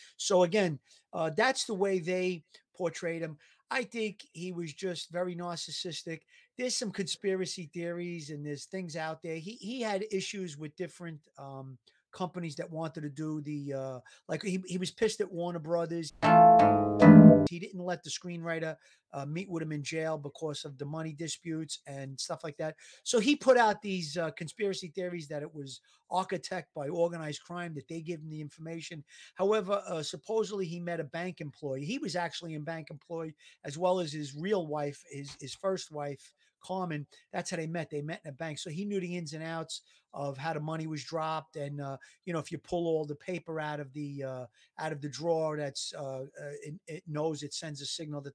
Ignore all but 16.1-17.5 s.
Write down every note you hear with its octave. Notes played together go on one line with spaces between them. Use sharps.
E3 A3 F4
G#2 G#3
G2 D#3 E3 G#3 A3 B4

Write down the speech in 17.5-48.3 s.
He didn't let the screenwriter uh, meet with him in jail because of the money disputes and stuff like that. So he put out these uh, conspiracy theories that it was architect by organized crime that they give him the information. However, uh, supposedly he met a bank employee. He was actually in bank employee as well as his real wife, his his first wife Carmen. That's how they met. They met in a bank, so he knew the ins and outs of how the money was dropped, and uh, you know if you pull all the paper out of the uh, out of the drawer, that's uh, uh it, it, knows it sends a signal that